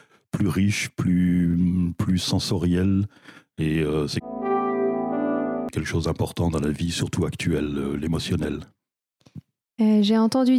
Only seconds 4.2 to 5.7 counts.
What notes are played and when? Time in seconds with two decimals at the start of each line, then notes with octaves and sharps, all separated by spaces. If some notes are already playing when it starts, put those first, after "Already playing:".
Already playing: A1 A2 E3 B3
4.42 G4
5.12 D4